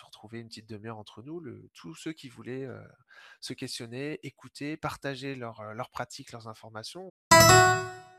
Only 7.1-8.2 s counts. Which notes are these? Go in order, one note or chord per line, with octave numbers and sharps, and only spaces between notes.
E4
E5
F#4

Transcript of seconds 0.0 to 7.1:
retrouvait une petite 1/2 heure entre nous, tous ceux qui voulaient, heu, se questionner, écouter, partager leurs, pratiques, leurs informations.